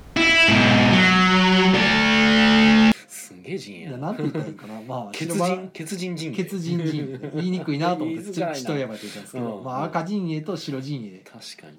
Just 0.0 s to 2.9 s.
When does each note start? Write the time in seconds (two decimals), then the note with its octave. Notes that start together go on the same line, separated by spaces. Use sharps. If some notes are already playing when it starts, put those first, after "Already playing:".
0.17 E4
0.48 G#2 B2
0.93 F#3
1.74 A3 D5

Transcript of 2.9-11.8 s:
すんげえ陣営やいやなんて言ったらいいかな。まあ 血人血人陣営。血陣陣営。言いにくいなと思って血血と刃って言ったんですけど、うんまあ、赤陣営と白陣営確かに。